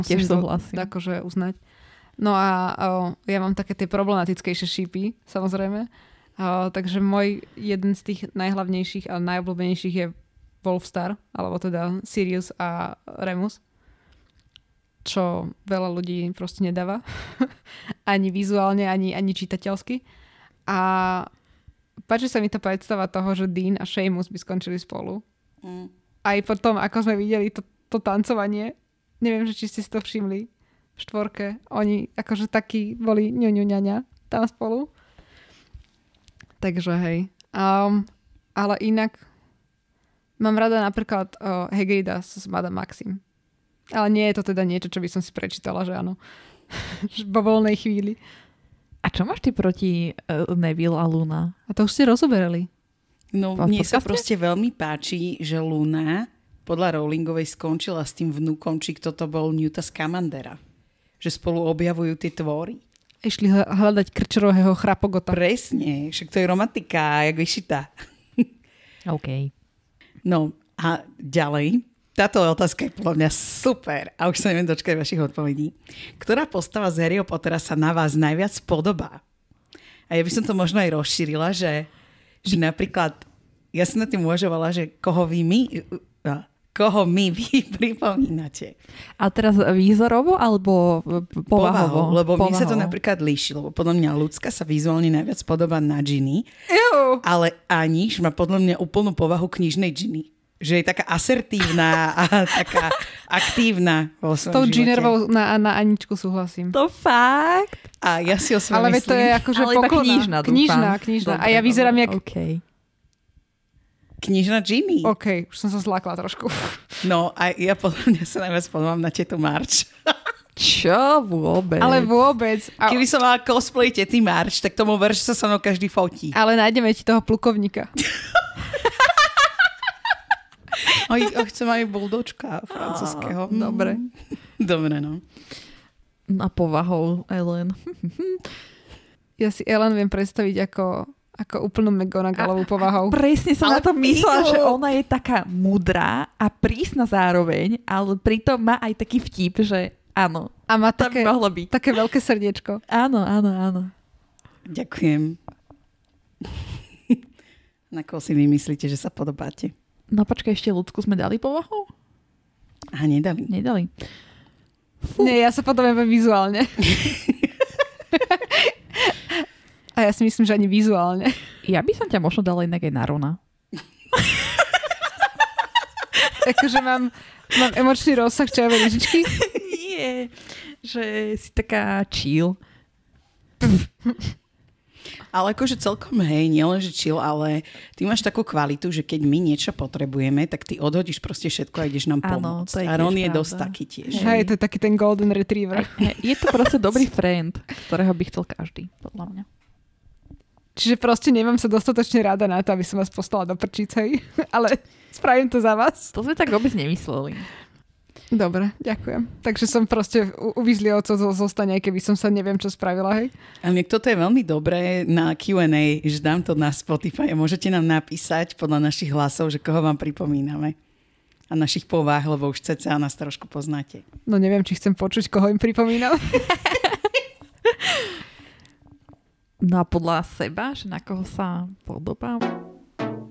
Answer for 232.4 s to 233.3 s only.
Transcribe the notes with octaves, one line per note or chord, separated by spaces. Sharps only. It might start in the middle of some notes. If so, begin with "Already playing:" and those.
F3 A#3 C4 C#4 E4 F#4
A#2 C#3 A3 A#3 D#4